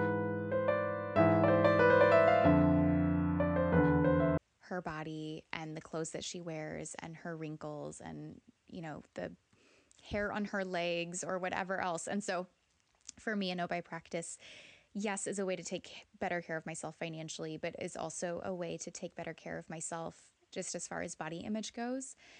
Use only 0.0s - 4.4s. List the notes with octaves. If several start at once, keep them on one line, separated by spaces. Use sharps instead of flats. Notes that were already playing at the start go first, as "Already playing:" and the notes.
Already playing: G#2 E3 B4
C5
D5
G#2 E3 E5
D5
C5
D5
B4
C5
D5
E5
F5
F2 D3 E5
D5
C5
E2 D3 B4
C5
E5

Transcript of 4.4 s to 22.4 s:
her body and the clothes that she wears and her wrinkles and, you know, the hair on her legs or whatever else. And so for me, a no buy practice, yes, is a way to take better care of myself financially, but is also a way to take better care of myself just as far as body image goes.